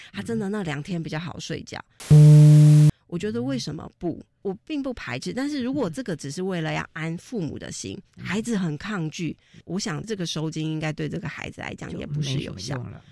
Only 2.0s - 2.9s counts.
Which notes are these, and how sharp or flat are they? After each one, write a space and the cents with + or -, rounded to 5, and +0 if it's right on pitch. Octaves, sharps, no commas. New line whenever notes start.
D3 +40